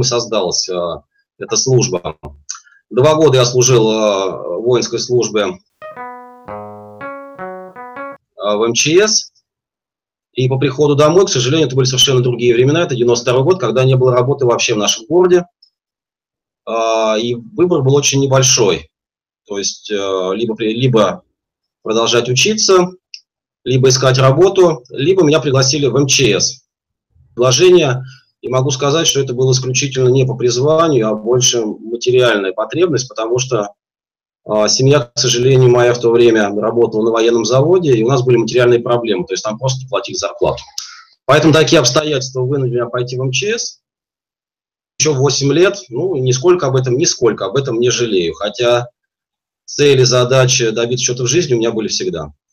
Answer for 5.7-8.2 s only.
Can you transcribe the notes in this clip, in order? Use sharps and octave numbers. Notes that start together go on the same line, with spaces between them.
D#5
B3
G#2
C#4
F#3
B3
C#4